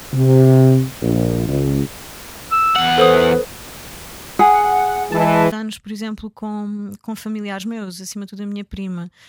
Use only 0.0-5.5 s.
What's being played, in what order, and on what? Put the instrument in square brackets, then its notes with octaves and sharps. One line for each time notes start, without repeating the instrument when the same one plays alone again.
[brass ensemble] C3
A#1
C#2
[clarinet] E6
[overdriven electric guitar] E2 F#5
[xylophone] A4 C5 D#6 [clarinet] B4
[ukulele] G#4 [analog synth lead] F#5
[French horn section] E3 G#3 [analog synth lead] A5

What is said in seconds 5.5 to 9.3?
anos, por exemplo, com, com familiares meus, acima de tudo a minha prima.